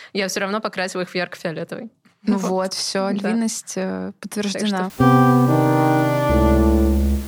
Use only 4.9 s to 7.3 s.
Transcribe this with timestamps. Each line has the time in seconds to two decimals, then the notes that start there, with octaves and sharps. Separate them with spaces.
5.00 C3 B3 G4
5.48 D#3 D4
6.29 C#2 A2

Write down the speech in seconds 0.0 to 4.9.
я все равно покрасила их в ярко-фиолетовый. Ну вот, вот все, львиность да. Э, подтверждена. Так что,